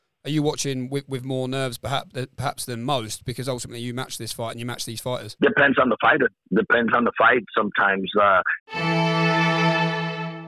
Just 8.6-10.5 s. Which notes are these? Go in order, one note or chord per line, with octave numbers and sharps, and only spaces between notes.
E3 A4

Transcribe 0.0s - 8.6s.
are you watching with, with more nerves perhaps perhaps than most because ultimately you match this fight and you match these fighters? Depends on the fighter. Depends on the fight. Sometimes uh,